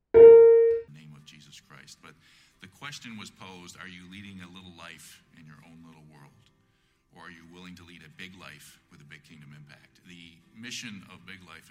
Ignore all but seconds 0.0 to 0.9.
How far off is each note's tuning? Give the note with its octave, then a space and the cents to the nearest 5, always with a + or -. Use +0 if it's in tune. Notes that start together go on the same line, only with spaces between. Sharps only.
A#4 -25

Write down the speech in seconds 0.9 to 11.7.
name of Jesus Christ. But the question was posed Are you leading a little life in your own little world? Or are you willing to lead a big life with a big kingdom impact? The mission of Big Life